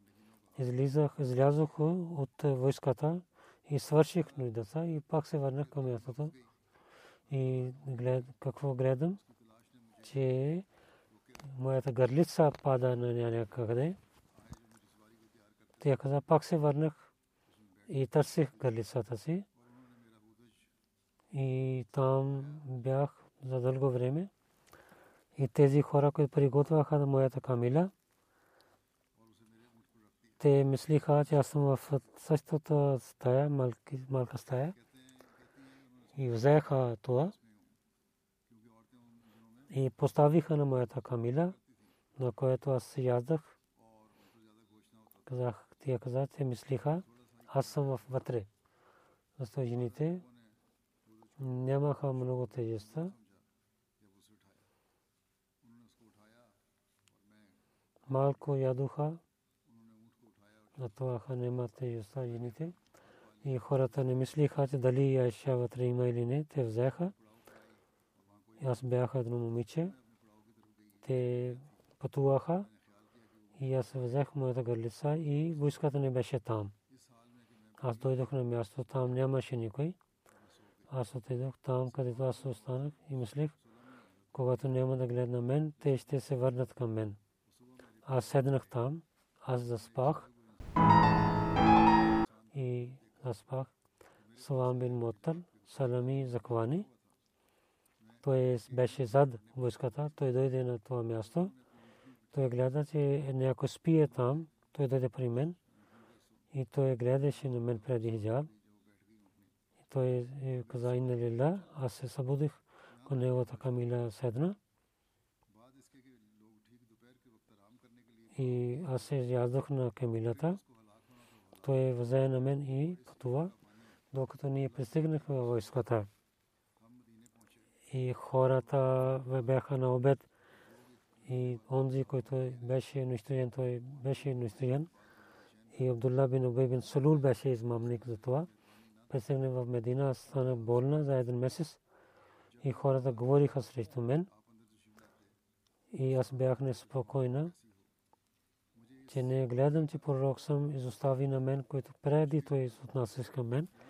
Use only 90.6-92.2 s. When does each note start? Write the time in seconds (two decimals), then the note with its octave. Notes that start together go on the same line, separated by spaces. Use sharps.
90.76 A1 G#2 E3 B5
90.90 A#5
91.03 A5
91.56 A1 A2 E3 G5
91.66 G#5
91.76 A5
91.87 A#5